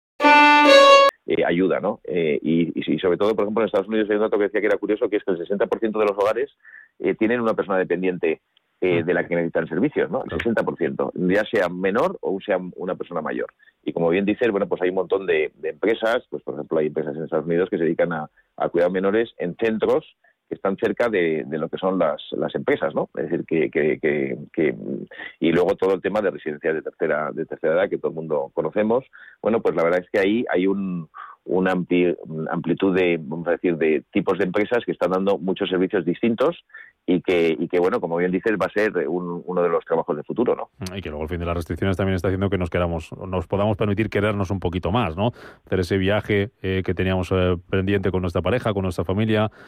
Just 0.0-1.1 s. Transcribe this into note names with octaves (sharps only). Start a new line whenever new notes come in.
D4
C#5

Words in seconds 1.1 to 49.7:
eh, ayuda, ¿no? Eh, y, y- sobre todo, por ejemplo, en Estados Unidos hay un dato que decía que era curioso, que es que el 60% de los hogares eh, tienen una persona dependiente eh, de la que necesitan servicios, ¿no? El 60%, ya sea menor o sea una persona mayor. Y como bien dices, bueno, pues hay un montón de, de empresas, pues por ejemplo hay empresas en Estados Unidos que se dedican a, a cuidar menores en centros que están cerca de, de lo que son las, las empresas, ¿no? Es decir, que, que, que, que- y luego todo el tema de residencias de tercera de tercera edad que todo el mundo conocemos. Bueno, pues la verdad es que ahí hay un una ampli- amplitud de, vamos a decir, de tipos de empresas que están dando muchos servicios distintos y que, y que bueno, como bien dices, va a ser un- uno de los trabajos del futuro, ¿no? Y que luego el fin de las restricciones también está haciendo que nos queramos, nos podamos permitir querernos un poquito más, ¿no? Hacer ese viaje eh, que teníamos eh, pendiente con nuestra pareja, con nuestra familia,